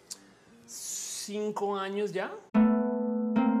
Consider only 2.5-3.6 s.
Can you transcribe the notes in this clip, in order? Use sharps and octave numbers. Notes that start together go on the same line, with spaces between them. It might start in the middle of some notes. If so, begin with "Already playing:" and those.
A3 B3
A#3 C4